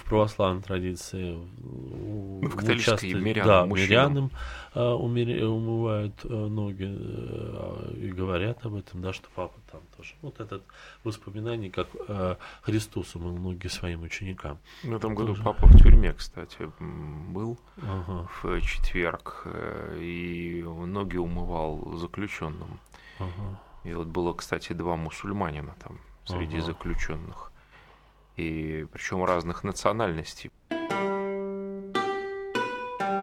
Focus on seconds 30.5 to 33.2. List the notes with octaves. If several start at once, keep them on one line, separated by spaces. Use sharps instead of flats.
E4
G3
G4
B4
G3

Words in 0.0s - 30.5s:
в православной традиции. Ну, в католической мирянам, да, мирянам э, умывают ноги и говорят об этом, да, что папа там тоже. Вот этот воспоминание, как Христос умыл ноги своим ученикам. В этом году тоже. папа в тюрьме, кстати, был ага. в четверг, и ноги умывал заключенным. Ага. И вот было, кстати, два мусульманина там среди ага. заключенных. И причем разных национальностей